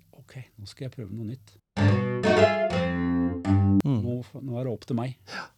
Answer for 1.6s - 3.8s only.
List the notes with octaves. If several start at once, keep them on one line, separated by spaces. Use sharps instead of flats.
G#2 D3
B2
A3 D#4 F#4
F4 G#4 E5
F2 C4
G2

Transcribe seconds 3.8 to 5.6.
Mm. Nå, nå er det opp til meg.